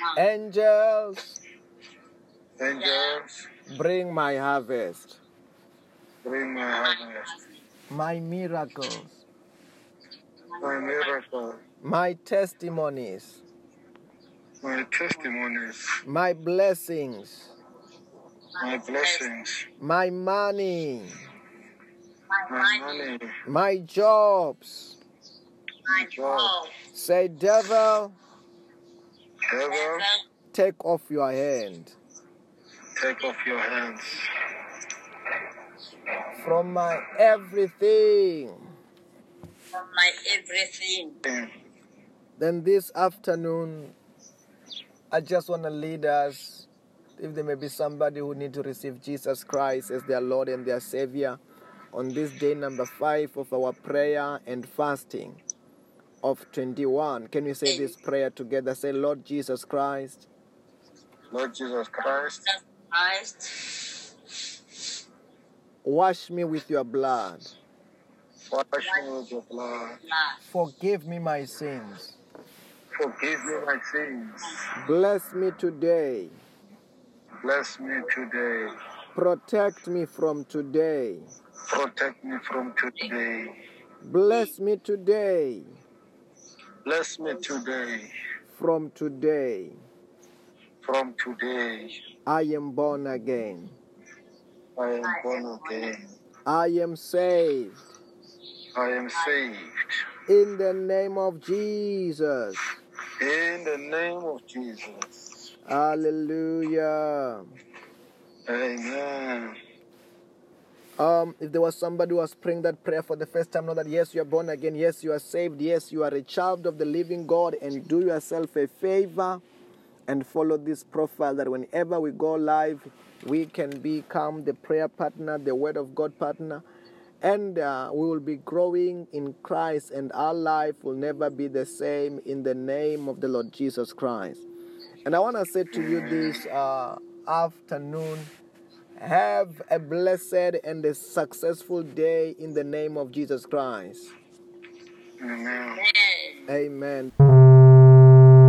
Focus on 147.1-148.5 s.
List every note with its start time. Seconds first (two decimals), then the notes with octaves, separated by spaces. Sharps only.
147.19 C#3
147.29 C3